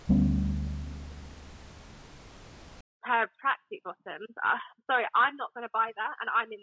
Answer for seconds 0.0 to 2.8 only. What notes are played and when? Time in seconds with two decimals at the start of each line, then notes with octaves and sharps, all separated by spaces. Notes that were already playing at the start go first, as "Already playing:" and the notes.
0.09 D2 G3 B3 C#4